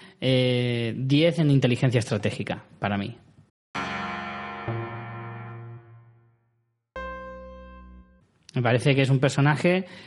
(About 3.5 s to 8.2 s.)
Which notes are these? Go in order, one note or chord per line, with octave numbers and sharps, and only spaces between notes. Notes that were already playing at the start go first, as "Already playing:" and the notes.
C#2 F#2
A#2
B1 C5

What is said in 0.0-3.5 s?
eh, 10 en inteligencia estratégica, para mí.